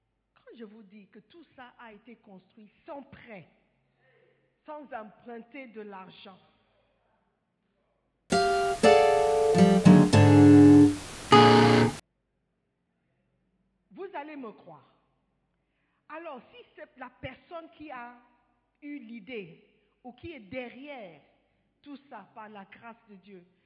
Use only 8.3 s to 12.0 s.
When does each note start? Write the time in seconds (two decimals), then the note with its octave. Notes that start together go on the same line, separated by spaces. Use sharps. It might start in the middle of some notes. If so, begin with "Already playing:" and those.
8.32 G4 F5
8.83 G#4 A4 D5 F5 F#5
9.54 F3 G3
9.85 D3 D#3 F#3 G#3 A#3
10.13 G#2 D3 D4 G#4
11.32 A#2 D3 G#4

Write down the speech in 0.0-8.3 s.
Je vous dis que tout ça a été construit sans prêt, sans emprunter de l'argent,